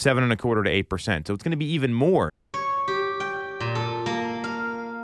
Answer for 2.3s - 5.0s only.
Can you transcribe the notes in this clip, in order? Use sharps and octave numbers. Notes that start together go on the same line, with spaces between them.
C#5
G4
G5
A#2
A4
A#3
F5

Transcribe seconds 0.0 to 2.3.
seven and a quarter to eight percent. So it's going to be even more.